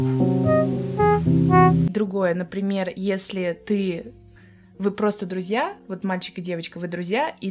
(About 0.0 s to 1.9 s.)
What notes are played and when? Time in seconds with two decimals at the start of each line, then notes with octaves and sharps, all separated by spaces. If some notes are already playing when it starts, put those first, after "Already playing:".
Already playing: C3
0.20 F#3 C4
0.46 C3 D#5
0.72 F#3 C4
0.99 E2 G#4
1.25 C3 E3 C4 E4
1.51 E2 F#4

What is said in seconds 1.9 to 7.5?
другое, например, если ты вы просто друзья, вот мальчик и девочка, вы друзья, и